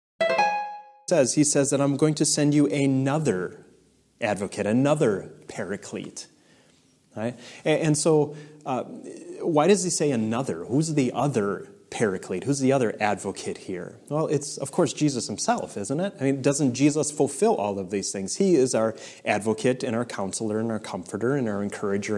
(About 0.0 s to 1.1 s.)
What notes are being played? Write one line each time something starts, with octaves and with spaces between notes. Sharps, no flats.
E5
C5
G#5